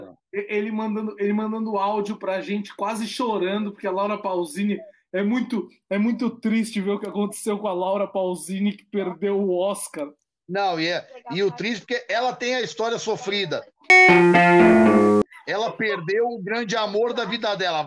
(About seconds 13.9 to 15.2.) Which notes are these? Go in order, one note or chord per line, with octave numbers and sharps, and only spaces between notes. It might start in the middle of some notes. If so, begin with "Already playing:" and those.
Already playing: F#4
F3
F3 F4
A2
G#2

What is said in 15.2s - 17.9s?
Ela perdeu o grande amor da vida dela.